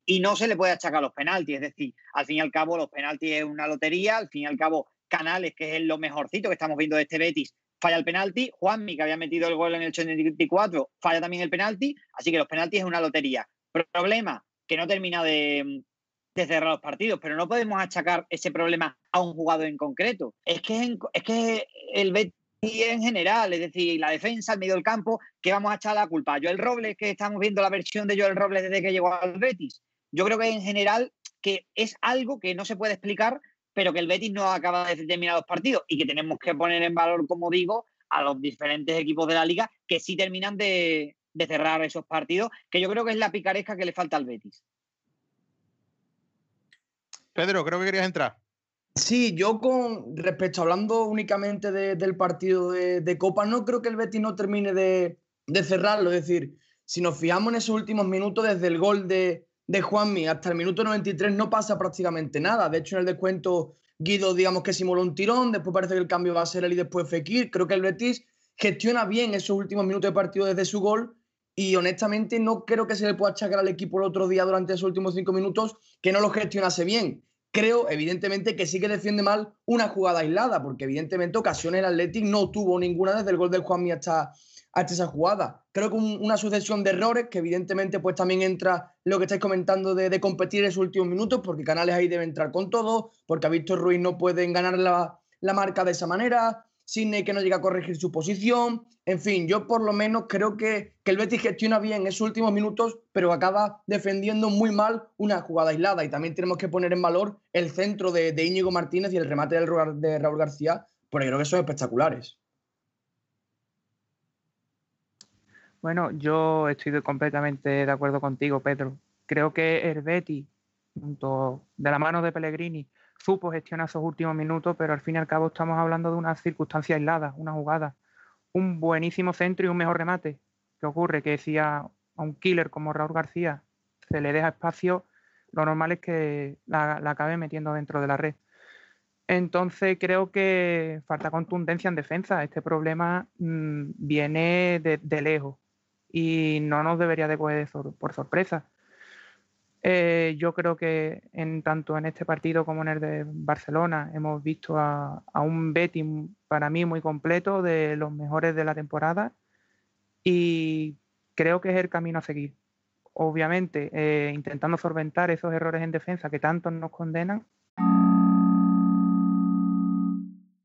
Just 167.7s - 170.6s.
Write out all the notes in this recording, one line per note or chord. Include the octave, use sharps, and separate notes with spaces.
F#3 A3 C#4 D#6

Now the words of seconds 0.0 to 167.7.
Y no se le puede achacar los penaltis. Es decir, al fin y al cabo, los penaltis es una lotería. Al fin y al cabo, Canales, que es lo mejorcito que estamos viendo de este Betis, falla el penalti. Juanmi, que había metido el gol en el 84, falla también el penalti. Así que los penaltis es una lotería. Problema que no termina de, cerrar los partidos, pero no podemos achacar ese problema a un jugador en concreto. Es que, es que el Betis en general, es decir, la defensa, el medio del campo, que vamos a echar la culpa? Joel Robles, que estamos viendo la versión de Joel Robles desde que llegó al Betis. Yo creo que en general que es algo que no se puede explicar pero que el Betis no acaba de terminar los partidos y que tenemos que poner en valor, como digo, a los diferentes equipos de la liga que sí terminan de, cerrar esos partidos, que yo creo que es la picaresca que le falta al Betis. Pedro, creo que querías entrar. Sí, yo con respecto hablando únicamente del partido de, Copa, no creo que el Betis no termine de, cerrarlo. Es decir, si nos fijamos en esos últimos minutos, desde el gol de, de Juanmi hasta el minuto 93 no pasa prácticamente nada. De hecho, en el descuento Guido, digamos que simuló un tirón, después parece que el cambio va a ser él y después Fekir. Creo que el Betis gestiona bien esos últimos minutos de partido desde su gol y honestamente no creo que se le pueda achacar al equipo el otro día durante esos últimos cinco minutos que no lo gestionase bien. Creo, evidentemente, que sí que defiende mal una jugada aislada, porque evidentemente ocasiones el Athletic no tuvo ninguna desde el gol del Juanmi hasta, hasta esa jugada. Creo que una sucesión de errores, que evidentemente pues también entra lo que estáis comentando de, competir en esos últimos minutos, porque Canales ahí debe entrar con todo, porque a Víctor Ruiz no pueden ganar la, marca de esa manera, Sidney que no llega a corregir su posición, en fin, yo por lo menos creo que, que el Betis gestiona bien esos últimos minutos, pero acaba defendiendo muy mal una jugada aislada y también tenemos que poner en valor el centro de, Íñigo Martínez y el remate del, de Raúl García, porque creo que son espectaculares. Bueno, yo estoy completamente de acuerdo contigo, Pedro. Creo que Herbeti, junto de la mano de Pellegrini, supo gestionar esos últimos minutos, pero al fin y al cabo estamos hablando de una circunstancia aislada, una jugada, un buenísimo centro y un mejor remate. ¿Qué ocurre? Que si a, un killer como Raúl García se le deja espacio, lo normal es que la, acabe metiendo dentro de la red. Entonces creo que falta contundencia en defensa. Este problema mm, viene de, lejos y no nos debería de coger por sorpresa. Eh, yo creo que en, tanto en este partido como en el de Barcelona hemos visto a, un Betis para mí muy completo, de los mejores de la temporada, y creo que es el camino a seguir. Obviamente, eh, intentando solventar esos errores en defensa que tanto nos condenan,